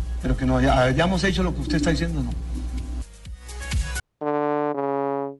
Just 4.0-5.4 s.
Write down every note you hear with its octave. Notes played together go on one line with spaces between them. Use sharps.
D3
C#3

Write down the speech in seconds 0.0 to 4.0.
Pero que no haya- hayamos hecho lo que usted está diciendo, no.